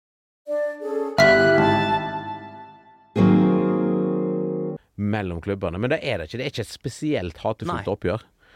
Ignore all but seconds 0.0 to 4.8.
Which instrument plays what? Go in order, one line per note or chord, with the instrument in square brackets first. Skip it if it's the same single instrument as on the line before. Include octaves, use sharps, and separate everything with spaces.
[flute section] D4 D5
C#4 G#4 A4
[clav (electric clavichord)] G1 [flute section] E4 G4 [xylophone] E5 F6 B6 [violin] F#6
[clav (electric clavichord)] G#1 [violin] A5 A6
[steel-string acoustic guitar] D#3 F#3 A#3 C4 G#4